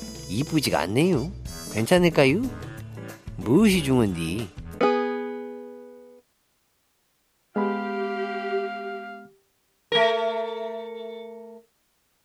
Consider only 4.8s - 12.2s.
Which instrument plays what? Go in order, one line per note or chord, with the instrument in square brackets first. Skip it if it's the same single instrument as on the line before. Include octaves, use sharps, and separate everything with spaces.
[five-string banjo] B3 G#4
[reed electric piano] G#3 B3 B5 [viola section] G4 [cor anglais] F5
[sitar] A3 A#4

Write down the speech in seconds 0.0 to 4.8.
이쁘지가 않네요. 괜찮을까요? 무엇이 중요한디?